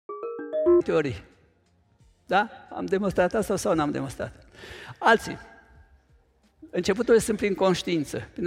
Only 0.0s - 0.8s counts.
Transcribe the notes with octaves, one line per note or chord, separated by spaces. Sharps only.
G#4
A#4
D4
D#5
F4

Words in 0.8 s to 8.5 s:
teorii. Da? Am demonstrat asta sau n-am demonstrat? Alții. Începuturile sunt prin conștiință, prin